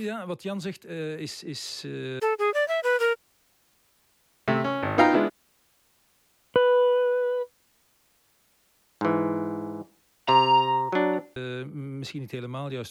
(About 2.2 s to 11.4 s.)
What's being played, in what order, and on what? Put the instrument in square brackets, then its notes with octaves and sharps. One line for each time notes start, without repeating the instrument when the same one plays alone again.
[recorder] A4
G#4
D5
E5
B4
A#4
[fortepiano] C3 A3
C#4
G#1
B3 D#4 F4 F5 G5 A#5
G#3 B3 D4 E4 F4
[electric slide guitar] B4
[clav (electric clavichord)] G#2 E3
[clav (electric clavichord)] C3 [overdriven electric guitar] A#5
[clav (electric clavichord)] F#3 D4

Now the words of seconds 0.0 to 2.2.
Ja, wat Jan zegt is, is